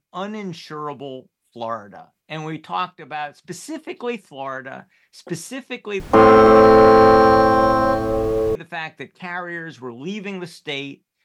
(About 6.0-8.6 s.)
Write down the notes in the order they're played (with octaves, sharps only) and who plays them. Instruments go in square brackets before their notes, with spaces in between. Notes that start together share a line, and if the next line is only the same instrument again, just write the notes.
[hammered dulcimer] A2 C6 [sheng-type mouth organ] C4
[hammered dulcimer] C#5